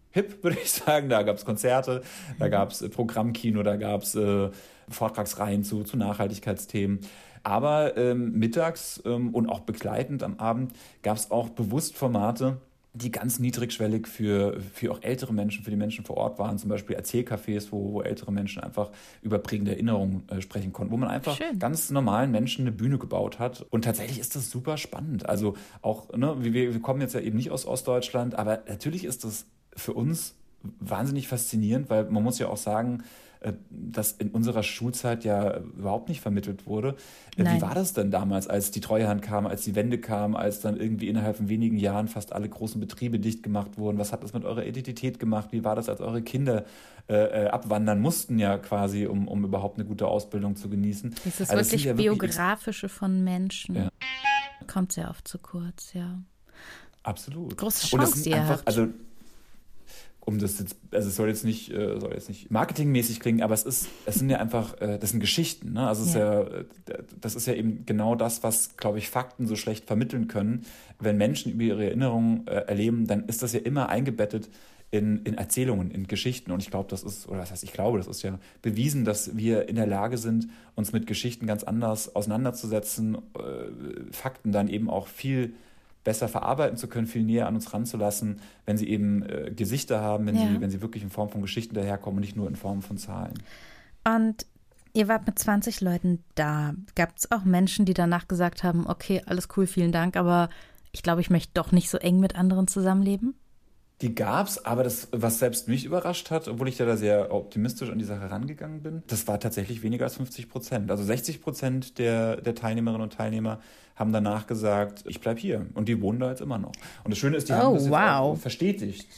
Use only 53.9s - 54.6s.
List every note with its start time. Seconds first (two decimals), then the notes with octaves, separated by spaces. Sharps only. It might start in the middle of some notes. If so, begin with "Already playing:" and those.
54.02 C4
54.24 C#4 G#5